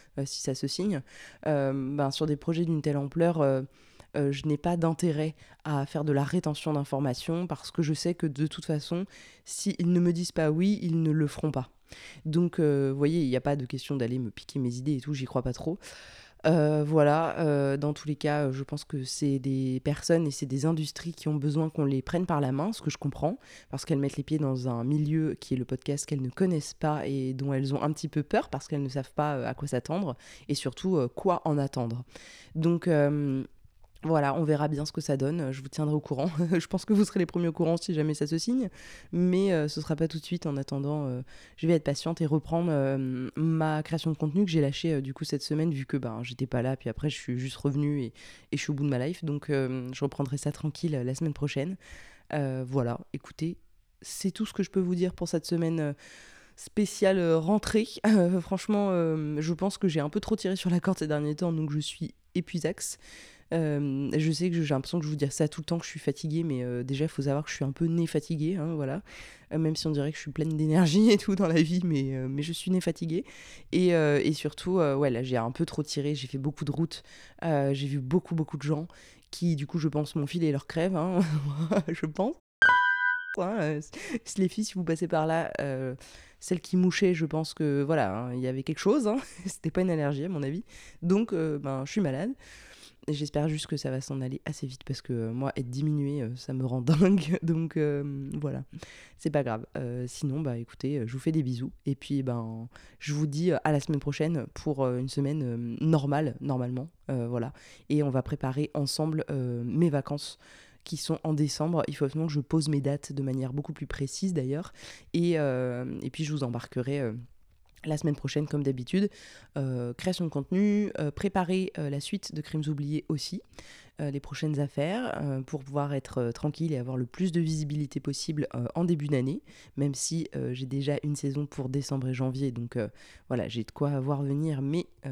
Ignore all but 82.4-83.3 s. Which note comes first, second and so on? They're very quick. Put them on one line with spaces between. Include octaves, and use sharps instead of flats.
G6 F#6 B5